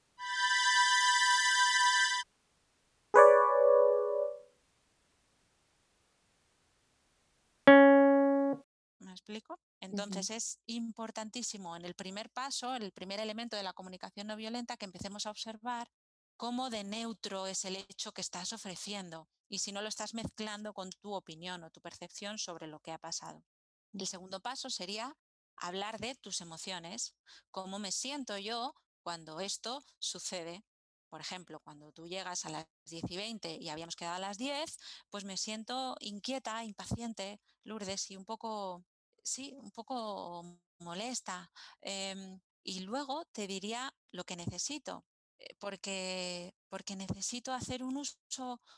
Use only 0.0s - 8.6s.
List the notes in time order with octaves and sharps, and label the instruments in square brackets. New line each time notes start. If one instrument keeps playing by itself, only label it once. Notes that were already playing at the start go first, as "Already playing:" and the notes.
[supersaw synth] B5 G6 A6
[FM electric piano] G#4 B4 C#5 D5
[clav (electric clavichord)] C#4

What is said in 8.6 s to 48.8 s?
¿Me explico? Entonces es importantísimo en el primer paso, en el primer elemento de la comunicación no violenta, que empecemos a observar cómo de neutro es el hecho que estás ofreciendo y si no lo estás mezclando con tu opinión o tu percepción sobre lo que ha pasado. El segundo paso sería hablar de tus emociones, cómo me siento yo cuando esto sucede. Por ejemplo, cuando tú llegas a las 10 y 20 y habíamos quedado a las 10, pues me siento inquieta, impaciente, Lourdes, y un poco, sí, un poco molesta. Em, y luego te diría lo que necesito, porque, porque necesito hacer un uso